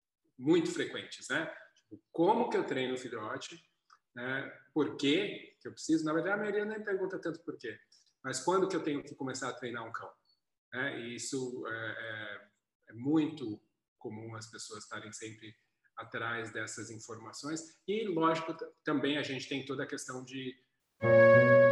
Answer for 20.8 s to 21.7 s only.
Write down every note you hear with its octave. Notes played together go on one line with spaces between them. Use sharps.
A#2 C#5
B2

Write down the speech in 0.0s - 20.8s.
muito frequentes, né? Tipo, como que eu treino o filhote? Né? Por quê que eu preciso? Na verdade, a maioria nem pergunta tanto por quê, mas quando que eu tenho que começar a treinar um cão? Né? E isso é, é, é muito comum as pessoas estarem sempre atrás dessas informações. E, lógico, também a gente tem toda a questão de